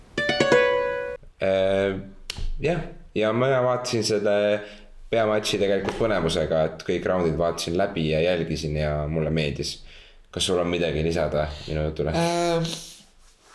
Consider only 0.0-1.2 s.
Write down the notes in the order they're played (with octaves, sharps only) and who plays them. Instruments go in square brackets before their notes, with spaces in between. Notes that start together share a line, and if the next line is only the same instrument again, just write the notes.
[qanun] D5
F#5
C#5
B4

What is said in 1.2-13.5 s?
äh,, jah ja mina vaatasin selle peamatši tegelikult põnevusega, et kõik raundid vaatasin läbi ja jälgisin ja mulle meeldis. kas sul on midagi lisada minu jutule äh,?